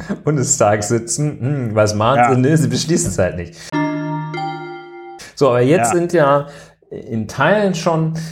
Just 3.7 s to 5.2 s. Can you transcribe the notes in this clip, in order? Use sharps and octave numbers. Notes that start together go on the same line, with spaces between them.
D#3 D4 F4 A#5
F4 G5